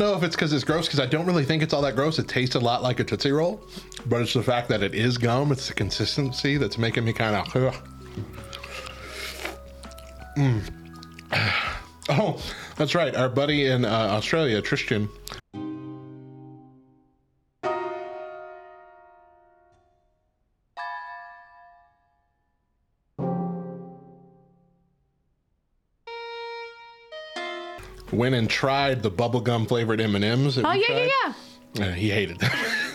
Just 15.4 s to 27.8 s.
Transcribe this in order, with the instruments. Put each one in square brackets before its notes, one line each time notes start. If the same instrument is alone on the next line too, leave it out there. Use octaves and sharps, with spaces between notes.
[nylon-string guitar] C3 D#4 G4
[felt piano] F4 F#4 D#5 A#5 D#6
[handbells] F5 G#5 B5 D6 G#6 A6
[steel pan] C#3 F3 C4 G4
[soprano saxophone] A#4
D#5
[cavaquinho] F4 E5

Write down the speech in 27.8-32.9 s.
went and tried the bubblegum flavored M&Ms. Oh yeah, yeah, yeah. Uh, he hated them.